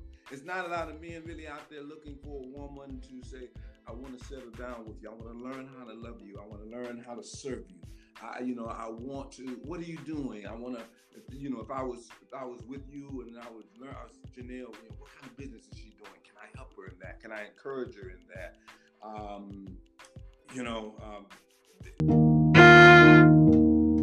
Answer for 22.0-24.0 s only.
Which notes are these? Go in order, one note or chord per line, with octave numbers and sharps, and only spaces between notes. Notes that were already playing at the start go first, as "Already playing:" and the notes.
Already playing: D#2
D#3 A#3 D#4
D#2 F4
D#3 A#3 D#4
D#2